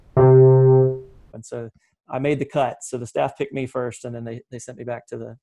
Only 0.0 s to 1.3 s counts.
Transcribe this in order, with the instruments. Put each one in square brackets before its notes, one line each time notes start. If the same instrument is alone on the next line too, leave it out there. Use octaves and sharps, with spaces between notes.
[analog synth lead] C3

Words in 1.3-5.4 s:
And so I made the cut. So the staff picked me first, and then they, they sent me back to the